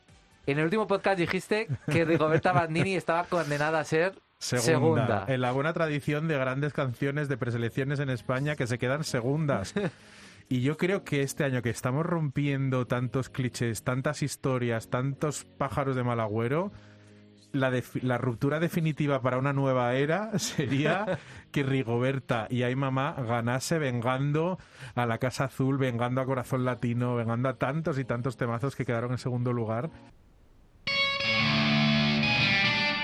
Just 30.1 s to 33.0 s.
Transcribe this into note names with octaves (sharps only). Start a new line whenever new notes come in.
C#5
A3 C#5
D2
B2 G#5
G3
D4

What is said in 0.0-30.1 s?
En el último podcast dijiste que Rigoberta Bandini estaba condenada a ser Segunda. segunda. En la buena tradición de grandes canciones de preselecciones en España que se quedan segundas. Y yo creo que este año que estamos rompiendo tantos clichés, tantas historias, tantos pájaros de mal agüero, la, la ruptura definitiva para una nueva era sería que Rigoberta y Ay Mamá ganase vengando a la Casa Azul, vengando a Corazón Latino, vengando a tantos y tantos temazos que quedaron en segundo lugar